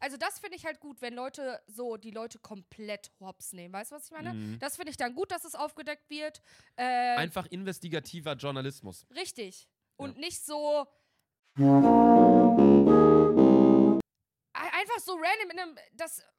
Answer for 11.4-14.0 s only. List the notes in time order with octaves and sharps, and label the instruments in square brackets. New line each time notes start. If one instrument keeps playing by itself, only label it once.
[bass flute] C#3
[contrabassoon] A#1 [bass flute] A#3
[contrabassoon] B1
C#2
[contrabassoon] D#2 [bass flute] G#4
[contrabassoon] C2 [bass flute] G#3